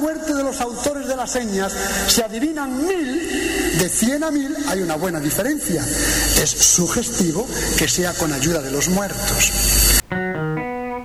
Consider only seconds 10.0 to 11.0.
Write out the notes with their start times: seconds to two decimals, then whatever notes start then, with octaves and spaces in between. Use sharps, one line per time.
10.12 F#3
10.35 D#3
10.57 B3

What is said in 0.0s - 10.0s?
muerte de los autores de las señas se adivinan mil, de 100 a 1000 hay una buena diferencia. Es sugestivo que sea con ayuda de los muertos.